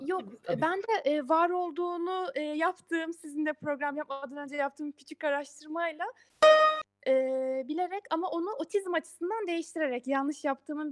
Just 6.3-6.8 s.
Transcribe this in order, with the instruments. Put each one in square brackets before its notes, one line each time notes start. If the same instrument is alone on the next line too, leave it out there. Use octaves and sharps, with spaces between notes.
[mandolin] D#5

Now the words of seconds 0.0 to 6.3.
yok tabii. ben de e, var olduğunu e, yaptığım sizinle program yapmadan önce yaptığım küçük araştırmayla